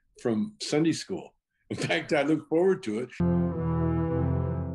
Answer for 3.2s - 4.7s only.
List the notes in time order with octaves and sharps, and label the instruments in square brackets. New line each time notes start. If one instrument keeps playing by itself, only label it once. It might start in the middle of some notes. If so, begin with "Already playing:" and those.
Already playing: [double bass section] F2 C3 F3
E2 B2 E3
F2 C3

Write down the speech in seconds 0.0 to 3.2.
from Sunday school. In fact, I look forward to it.